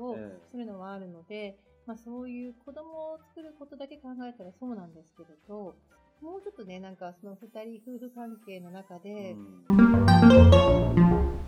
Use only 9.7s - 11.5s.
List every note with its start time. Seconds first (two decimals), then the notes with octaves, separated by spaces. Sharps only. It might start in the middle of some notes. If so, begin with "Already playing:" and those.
Already playing: G3
9.79 A#3
9.93 G2
10.08 F3 G5
10.22 A#3
10.30 C5
10.37 F2
10.52 F3 C#5
10.68 A#1
10.82 A#1
10.97 F3
11.11 C#2